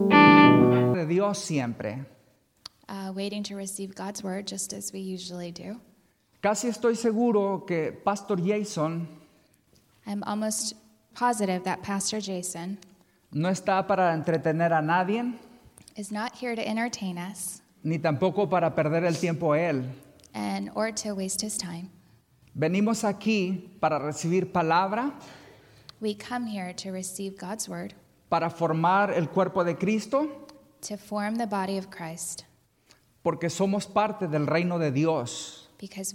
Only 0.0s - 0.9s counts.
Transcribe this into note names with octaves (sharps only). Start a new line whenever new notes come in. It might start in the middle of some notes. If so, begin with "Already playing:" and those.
Already playing: G3 A3
E3 D4
D3
B2
B2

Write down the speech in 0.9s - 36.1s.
de Dios siempre. Uh, waiting to receive God's word, just as we usually do. Casi estoy seguro que Pastor Jason I'm almost positive that Pastor Jason no está para entretener a nadie, is not here to entertain us ni tampoco para perder el tiempo él. and or to waste his time. Venimos aquí para recibir palabra, We come here to receive God's word, para formar el cuerpo de Cristo, to form the body of Christ, porque somos parte del reino de Dios. because